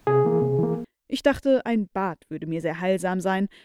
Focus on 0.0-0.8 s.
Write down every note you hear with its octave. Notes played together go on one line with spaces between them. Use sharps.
C3 G#4
E3 A#3
C3
E3 A#3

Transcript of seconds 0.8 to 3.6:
Ich dachte, ein Bad würde mir sehr heilsam sein